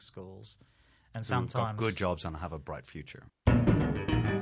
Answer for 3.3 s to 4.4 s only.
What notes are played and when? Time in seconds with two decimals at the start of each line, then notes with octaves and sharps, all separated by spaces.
3.47 B1 A#2 B3
3.67 G#2 D#3 G3 D4
3.80 C#2 C#3 B3
3.95 G2
4.08 A#1 D#3
4.24 G#2 G3